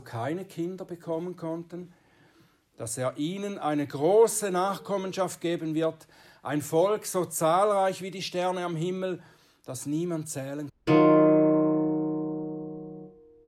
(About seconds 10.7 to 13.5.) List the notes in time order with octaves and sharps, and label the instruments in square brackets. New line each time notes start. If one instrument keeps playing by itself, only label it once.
[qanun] D#3 F#3 F4